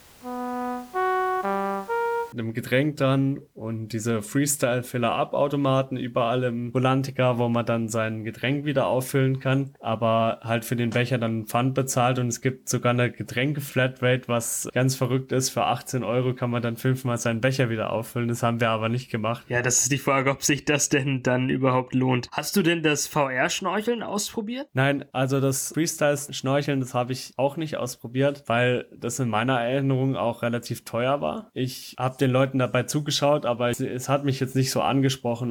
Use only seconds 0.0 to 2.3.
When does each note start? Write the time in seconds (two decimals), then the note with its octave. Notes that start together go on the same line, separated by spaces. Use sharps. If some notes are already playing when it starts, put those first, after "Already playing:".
0.24 B3
0.95 F#4
1.43 G3
1.89 A#4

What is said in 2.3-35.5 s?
einem Getränk dann und diese Freestyle-Filler-Up-Automaten überall im Volantica, wo man dann sein Getränk wieder auffüllen kann, aber halt für den Becher dann Pfand bezahlt und es gibt sogar eine Getränke-Flatrate, was ganz verrückt ist. Für 18 Euro kann man dann fünfmal seinen Becher wieder auffüllen. Das haben wir aber nicht gemacht. Ja, das ist die Frage, ob sich das denn dann überhaupt lohnt. Hast du denn das VR-Schnorcheln ausprobiert? Nein, also das Freestyle-Schnorcheln, das habe ich auch nicht ausprobiert, weil das in meiner Erinnerung auch relativ teuer war. Ich habe den Leuten dabei zugeschaut, aber es, es, hat mich jetzt nicht so angesprochen,